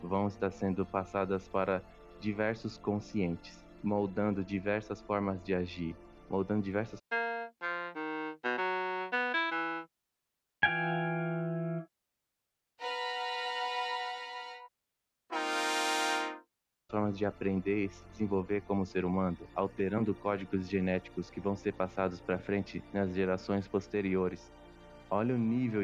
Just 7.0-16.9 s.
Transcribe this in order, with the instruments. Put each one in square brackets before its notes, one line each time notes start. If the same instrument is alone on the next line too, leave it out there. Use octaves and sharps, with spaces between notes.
[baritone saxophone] A#3
F3
D#3
B2
F#3
B3
E4
E3
[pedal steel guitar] E3 F4 F5 G5 G#5
[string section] B4 F#5 A#5 B5 F6
[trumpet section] A#3 C4 D#4 F4 A#4 G5